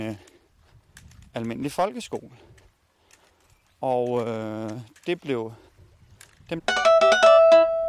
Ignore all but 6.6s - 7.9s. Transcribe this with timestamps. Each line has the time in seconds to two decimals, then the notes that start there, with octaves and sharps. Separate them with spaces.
6.68 F#5
6.76 D5
6.85 E5
7.01 G4 E5
7.12 F#5
7.23 D5 E5
7.52 E4